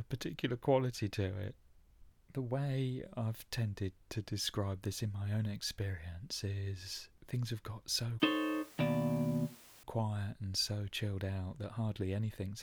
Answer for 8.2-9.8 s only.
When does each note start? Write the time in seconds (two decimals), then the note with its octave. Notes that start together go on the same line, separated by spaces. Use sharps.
8.23 D#4 A4 C5 C#5
8.79 D#2 B2 D5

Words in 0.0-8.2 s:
particular quality to it. The way I've tended to describe this in my own experience is things have got so